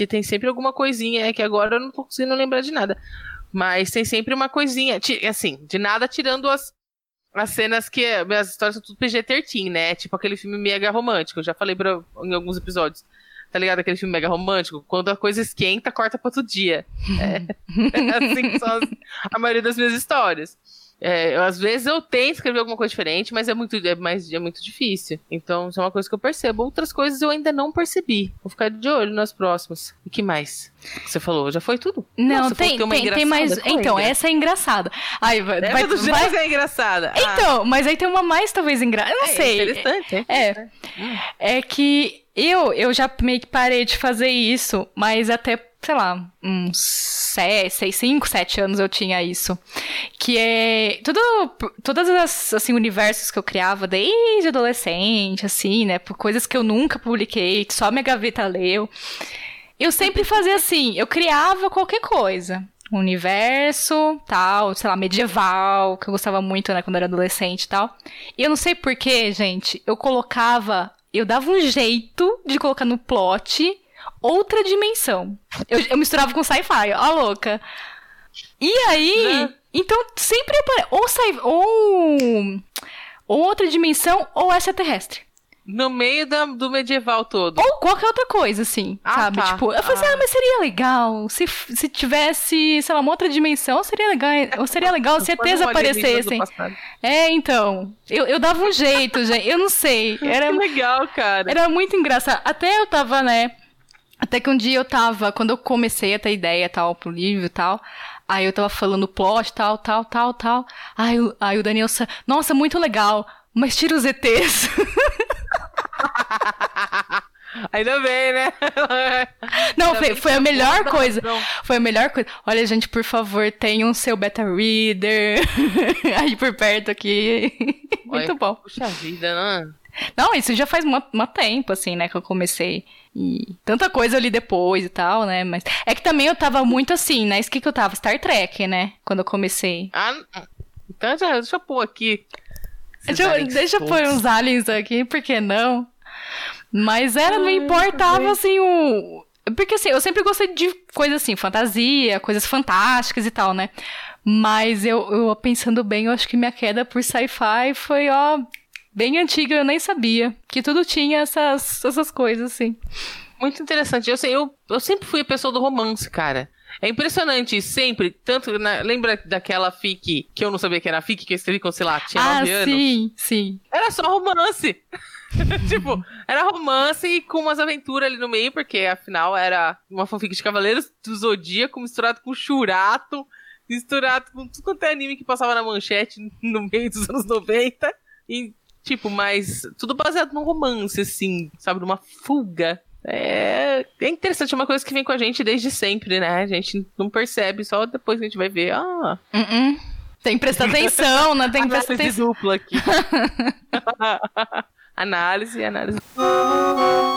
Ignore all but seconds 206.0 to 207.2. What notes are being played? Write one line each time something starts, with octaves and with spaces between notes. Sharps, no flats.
C4 F#4 D#6
C#4 F#4
C4 F#4 C#6